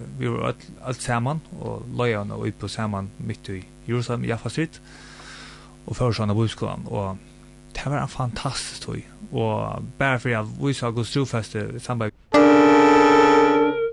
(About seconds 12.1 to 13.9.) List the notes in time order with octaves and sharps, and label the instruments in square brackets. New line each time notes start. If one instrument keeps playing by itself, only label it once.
[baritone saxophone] C#3 [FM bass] D4 [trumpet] A4 [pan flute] A#4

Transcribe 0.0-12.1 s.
vi var allt allt samman och Leon och upp på samman mitt i Jerusalem Jaffa Street. Och för såna boskolan och det var en fantastisk tog och bara för att vi sa Guds trofäste i samband